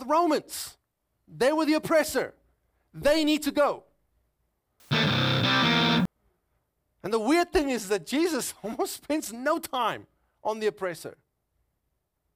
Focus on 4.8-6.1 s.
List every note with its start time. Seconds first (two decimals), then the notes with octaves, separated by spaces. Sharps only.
4.92 D#2 A3
5.07 C2 G2
5.43 C3 G3
5.62 E2 A#3